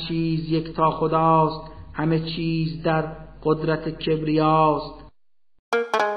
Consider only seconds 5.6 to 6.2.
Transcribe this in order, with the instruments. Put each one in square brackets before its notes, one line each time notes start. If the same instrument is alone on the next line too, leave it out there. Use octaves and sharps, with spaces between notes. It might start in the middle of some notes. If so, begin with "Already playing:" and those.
[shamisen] A#3
A3
G#3